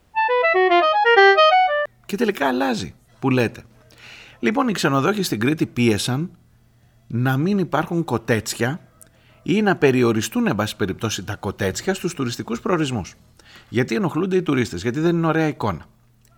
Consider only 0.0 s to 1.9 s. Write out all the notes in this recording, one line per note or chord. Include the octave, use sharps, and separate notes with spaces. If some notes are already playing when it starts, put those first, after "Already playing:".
A5
B4
E5
F#4
F4
D#5
G#5
A#4
G4
D#5
F#5
D5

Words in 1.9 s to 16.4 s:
Και τελικά αλλάζει, που λέτε. Λοιπόν, οι ξενοδόχοι στην Κρήτη πίεσαν να μην υπάρχουν κοτέτσια ή να περιοριστούν, εν πάση περιπτώσει, τα κοτέτσια στους τουριστικούς προορισμούς. Γιατί ενοχλούνται οι τουρίστες, γιατί δεν είναι ωραία εικόνα.